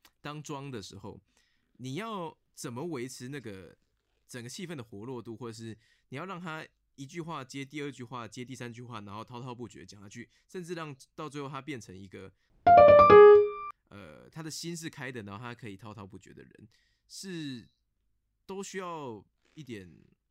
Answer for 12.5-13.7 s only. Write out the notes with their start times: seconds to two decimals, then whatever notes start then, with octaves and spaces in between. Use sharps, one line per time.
12.67 F5
12.77 D5
12.88 D5
12.99 D6
13.10 G#4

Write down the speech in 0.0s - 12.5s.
当庄的时候，你要怎么维持那个整个气氛的活络度，或者是你要让他一句话接第二句话，接第三句话，然后滔滔不绝讲下去，甚至让到最后他变成一个